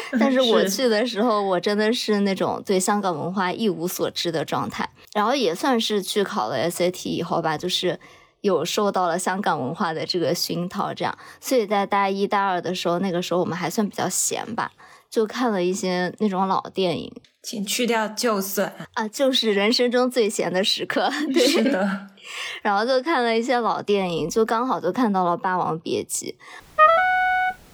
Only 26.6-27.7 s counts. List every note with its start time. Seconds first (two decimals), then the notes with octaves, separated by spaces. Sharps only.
26.79 D#5
26.88 E5
26.97 F#5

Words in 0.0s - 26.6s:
但是我去的时候，我真的是那种对香港文化一无所知的状态，然后也算是去考了 SAT 以后吧，就是 有受到了香港文化的这个熏陶，这样，所以在大一大二的时候，那个时候我们还算比较闲吧。就看了一些那种老电影，请去掉就算啊，就是人生中最闲的时刻。对，是的。然后就看了一些老电影，就刚好就看到了《霸王别姬》。